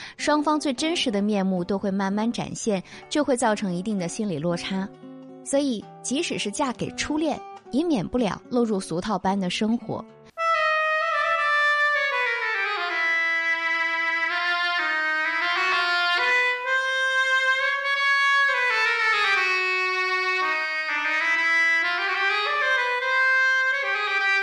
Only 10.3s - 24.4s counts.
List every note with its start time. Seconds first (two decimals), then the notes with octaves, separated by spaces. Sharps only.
10.38 E5
10.54 D#5
11.01 E5
11.13 D5
11.24 E5
11.37 D5
11.95 C#5
12.12 B4
12.26 A#4
12.42 A4
12.55 G4
12.65 G#4
12.77 F4
12.90 E4
14.31 F4
14.78 D#4
15.25 E4
15.41 F4
15.56 F#4
15.72 F4
16.18 B4
16.66 C5
17.61 C#5
17.83 C#5
17.96 C#5
18.48 C5
18.54 B4
18.70 A4
18.85 A#4
19.01 A4
19.13 G#4
19.25 G4
19.36 F#4
20.42 D#4
20.90 D4
21.05 D#4
21.21 E4
21.36 E4
21.83 F4
21.99 G4
22.08 F#4
22.15 G4
22.31 G#4
22.47 D5
22.62 C5
22.77 B4
23.01 C5
23.72 C#5
23.83 G4
23.95 G#4
24.08 G4
24.19 G4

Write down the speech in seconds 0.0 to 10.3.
双方最真实的面目都会慢慢展现，就会造成一定的心理落差。所以，即使是嫁给初恋，也免不了落入俗套般的生活。